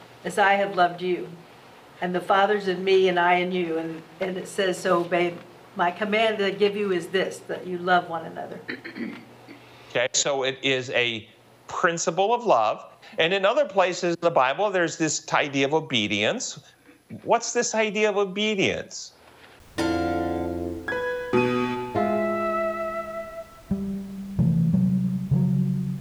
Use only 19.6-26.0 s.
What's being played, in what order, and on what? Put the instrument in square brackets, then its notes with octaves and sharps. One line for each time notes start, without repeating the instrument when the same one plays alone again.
[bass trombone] F2 [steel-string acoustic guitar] D3 A4 F5 [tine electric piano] E4
[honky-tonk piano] B4 G#6
B2 D#7
[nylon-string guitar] G#3 F4 [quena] E5
[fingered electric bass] G3
C3 E3 F3 A3
C3 F#3 G3
C#3 F3 F#3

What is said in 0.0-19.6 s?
as I have loved you. And the Father's in me and I in you. And, and it says, so obey. My command that I give you is this, that you love one another. Okay, so it is a principle of love. And in other places in the Bible, there's this idea of obedience. What's this idea of obedience?